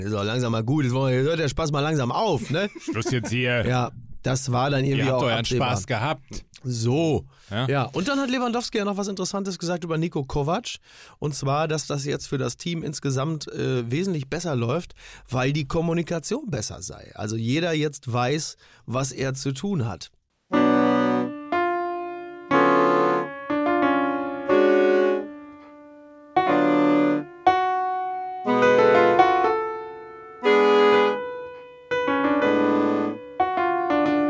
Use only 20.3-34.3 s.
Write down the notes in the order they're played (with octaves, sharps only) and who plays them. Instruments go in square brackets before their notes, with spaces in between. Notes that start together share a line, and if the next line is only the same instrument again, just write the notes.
[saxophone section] B2 F#3 B3 [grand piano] D4
[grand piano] F4
[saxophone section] D3 F#3 B3 F4 A4 [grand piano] C#4
[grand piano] D4
F4
C#4
[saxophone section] G#3 C#4 F#4 [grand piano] D4
[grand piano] F#4
[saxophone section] D3 F#3 B3 D4 [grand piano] F4
[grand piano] F#4
[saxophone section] B2 G#3 B3
[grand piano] B4
A4
F4
F#4
A4
[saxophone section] G#3 B3 D4 G#4
[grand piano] B4
B4
C#4
D4
[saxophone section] A2 G#3 B3 D4 [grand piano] B4
[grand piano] F#4
F4
D4
D4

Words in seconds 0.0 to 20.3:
ist auch langsam mal gut, jetzt hört der Spaß mal langsam auf, ne? Schluss jetzt hier. Ja, das war dann irgendwie Ihr habt auch euren absehbar. Spaß gehabt. So. Ja. Ja. Und dann hat Lewandowski ja noch was Interessantes gesagt über Nico Kovac. Und zwar, dass das jetzt für das Team insgesamt äh, wesentlich besser läuft, weil die Kommunikation besser sei. Also jeder jetzt weiß, was er zu tun hat.